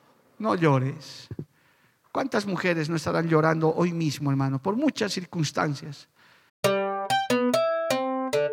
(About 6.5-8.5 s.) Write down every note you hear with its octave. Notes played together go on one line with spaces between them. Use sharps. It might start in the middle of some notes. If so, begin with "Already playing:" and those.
G3
G5
B3
E4
C4
D3